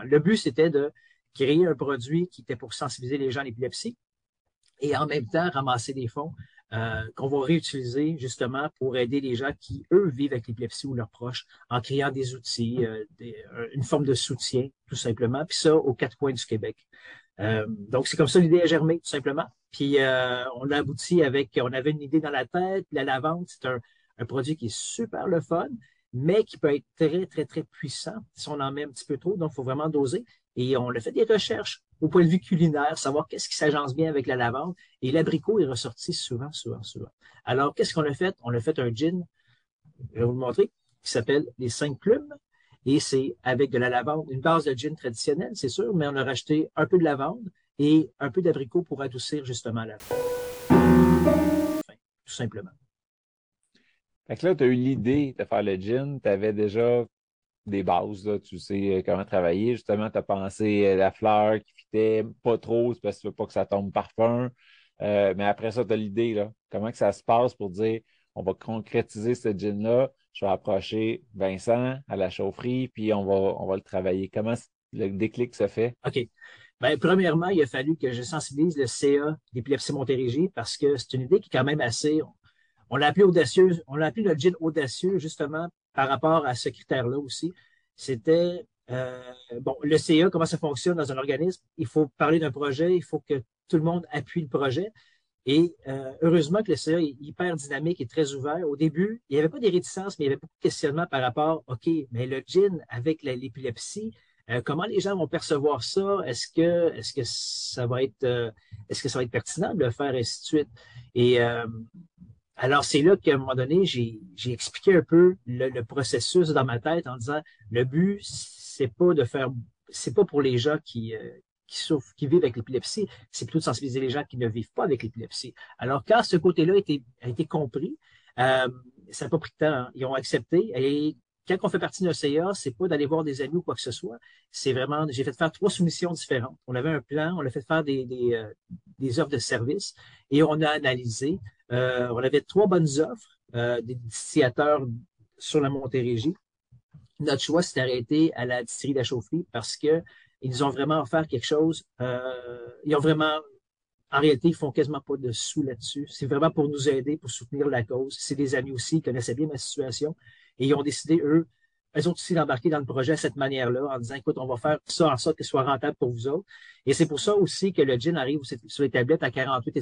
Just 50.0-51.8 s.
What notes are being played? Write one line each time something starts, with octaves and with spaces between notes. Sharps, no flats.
B4
E2 F3 F#3
D4 D#4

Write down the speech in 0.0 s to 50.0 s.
Le but, c'était de créer un produit qui était pour sensibiliser les gens à l'épilepsie et en même temps ramasser des fonds euh, qu'on va réutiliser justement pour aider les gens qui, eux, vivent avec l'épilepsie ou leurs proches en créant des outils, euh, une forme de soutien, tout simplement, puis ça aux quatre coins du Québec. Euh, donc, c'est comme ça l'idée a germé, tout simplement. Puis, on a abouti avec, on avait une idée dans la tête, la lavande, c'est un, un produit qui est super le fun, mais qui peut être très, très, très puissant si on en met un petit peu trop. Donc, il faut vraiment doser. Et on a fait des recherches au point de vue culinaire, savoir qu'est-ce qui s'agence bien avec la lavande. Et l'abricot est ressorti souvent, souvent, souvent. Alors, qu'est-ce qu'on a fait? On a fait un gin, je vais vous le montrer, qui s'appelle les cinq plumes. Et c'est avec de la lavande, une base de gin traditionnelle, c'est sûr, mais on a rajouté un peu de lavande et un peu d'abricot pour adoucir justement à la